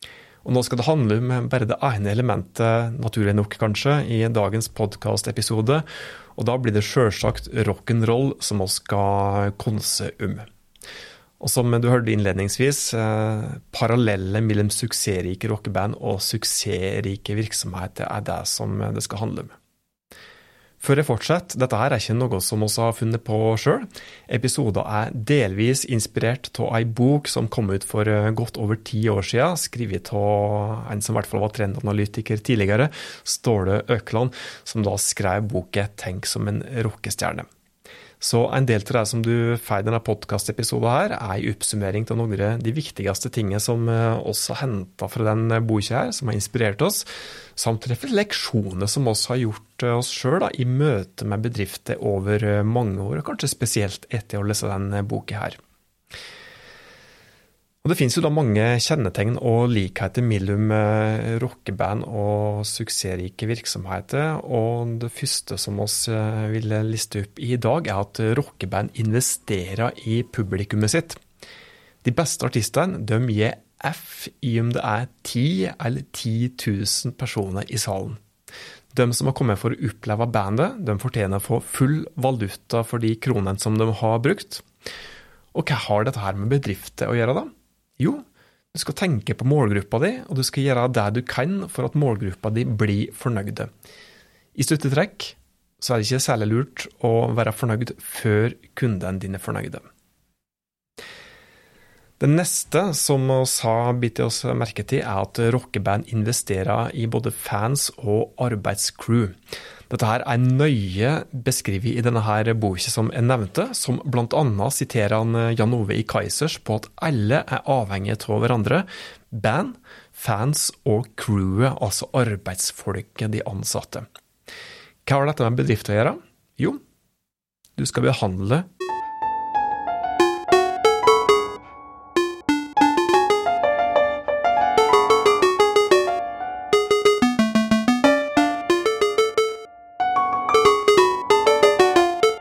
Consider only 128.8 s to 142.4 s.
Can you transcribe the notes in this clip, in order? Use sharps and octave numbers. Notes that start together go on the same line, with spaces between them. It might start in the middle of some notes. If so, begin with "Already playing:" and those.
Already playing: F#4
A5
A5
G#5
G#5
F5
F#5
F4 G#5
F5
F#4 F#5
A4 G#5
B5
A4 C#6
G#4 C#6
F4
D4
G#5
D4 A5
F4
F4
F#4 G#5
G#4
F5
D5
F5
D5
D5
F5
G#5
F#5
A4 A5
B5
G#4 C#6
A4 C#6
G#4 D6
F#4 C#6
G#4 G#5
G#4
F#4 D5
F5
F#5
G#4
G#4
G#4
B3
A3
A3
A3
B3
C#4 D5
D4 F5
F4
A4
G#4
A4
A4
F#5
C#6
C#6
A4 D6
G#4 C#6
G#4
F#4 B5
G#4 A5
A4 D5
G#4 D5
F#4 F#5
F4 F5
A4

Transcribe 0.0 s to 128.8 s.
Og nå skal det handle om bare det ene elementet, naturlig nok kanskje, i dagens podkastepisode. Og da blir det sjølsagt rock'n'roll som vi skal konse om. Og som du hørte innledningsvis, eh, mellom suksessrike rockeband og suksessrike virksomheter er det som det skal handle om. Før jeg fortsetter, dette her er ikke noe som vi har funnet på sjøl. Episoden er delvis inspirert av ei bok som kom ut for eh, godt over ti år siden, skrevet av en som i hvert fall var trendanalytiker tidligere, Ståle Økland, som da skrev boka 'Tenk som en rockestjerne'. Så en del av det som du får i denne podkastepisoden her, er en oppsummering av noen av de viktigste tingene som eh, oss har henta fra den boka her, som har inspirert oss, samt refleksjoner som oss har gjort eh, oss sjøl i møte med bedrifter over eh, mange år, og kanskje spesielt etter å lese den boka her. Og Det finnes jo da mange kjennetegn og likheter mellom eh, rockeband og suksessrike virksomheter. og Det første som vi eh, vil liste opp i dag, er at rockeband investerer i publikummet sitt. De beste artistene de gir F i om det er 10 eller 10 000 personer i salen. De som har kommet for å oppleve bandet, de fortjener å få full valuta for de kronene som de har brukt. Og hva har dette her med bedrifter å gjøre, da? Jo, du skal tenke på målgruppa di, og du skal gjøre det du kan for at målgruppa di blir fornøyde. I sluttetrekk så er det ikke særlig lurt å være fornøyd før kundene dine er fornøyde. Det neste som vi har bitt oss merke til, er at rockeband investerer i både fans og arbeidscrew. Dette her er nøye beskrevet i denne her boka som jeg nevnte, som bl.a. siterer han eh, Jan Ove i Kaizers på at alle er avhengige av hverandre. Band, fans og crewet, altså arbeidsfolket, de ansatte. Hva har dette med bedrift å gjøre? Jo, du skal behandle